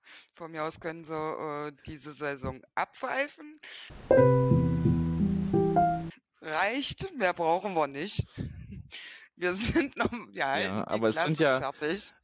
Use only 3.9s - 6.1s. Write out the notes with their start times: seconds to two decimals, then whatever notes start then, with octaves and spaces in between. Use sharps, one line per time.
4.11 C5
4.17 C3 B4
4.51 E2
4.85 E2
5.20 G3
5.53 E3 G4
5.76 F5